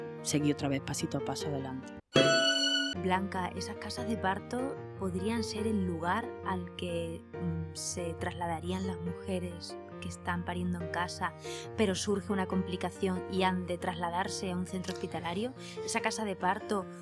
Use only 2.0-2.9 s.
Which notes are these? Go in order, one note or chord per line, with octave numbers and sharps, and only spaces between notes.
C#4 E5 F#6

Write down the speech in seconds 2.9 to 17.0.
Blanca, esas casas de parto podrían ser el lugar al que mm, se trasladarían las mujeres que están pariendo en casa, pero surge una complicación y han de trasladarse a un centro hospitalario. ¿Esa casa de parto